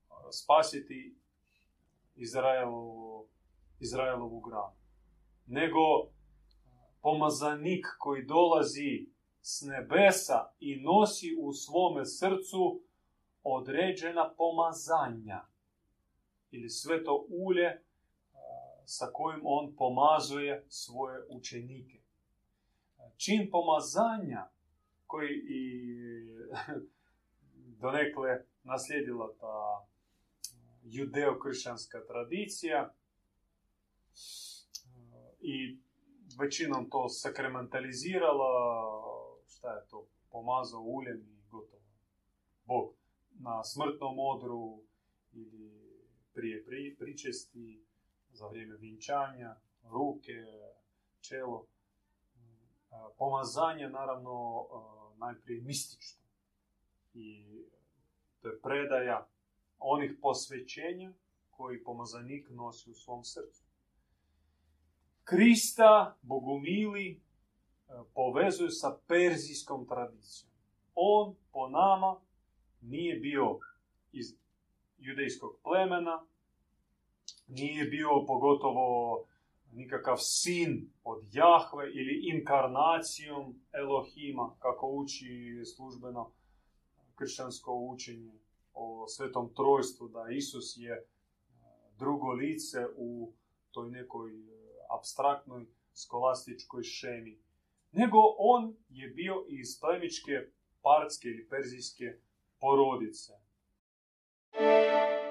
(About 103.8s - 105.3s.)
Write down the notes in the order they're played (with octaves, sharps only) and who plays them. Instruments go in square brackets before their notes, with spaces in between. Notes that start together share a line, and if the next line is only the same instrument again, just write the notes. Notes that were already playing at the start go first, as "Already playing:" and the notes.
[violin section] A3 D4 A4 E5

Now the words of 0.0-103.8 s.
spasiti Izraelovu, Izraelovu granu. Nego pomazanik koji dolazi s nebesa i nosi u svome srcu određena pomazanja ili sve to ulje sa kojim on pomazuje svoje učenike. Čin pomazanja koji i donekle naslijedila ta judeo-kršćanska tradicija i većinom to sakramentalizirala, šta je to, pomazao uljem i gotovo. Bog na smrtnom odru ili prije pri, pričesti, za vrijeme vinčanja, ruke, čelo. Pomazanje naravno najprije mistično. I to je predaja onih posvećenja koji pomazanik nosi u svom srcu. Krista bogumili povezuju sa perzijskom tradicijom. On po nama nije bio iz judejskog plemena, nije bio pogotovo nikakav sin od Jahve ili inkarnacijom Elohima, kako uči službeno kršćansko učenje o svetom trojstvu, da Isus je e, drugo lice u toj nekoj e, abstraktnoj skolastičkoj šemi. Nego on je bio iz plemičke partske ili perzijske porodice.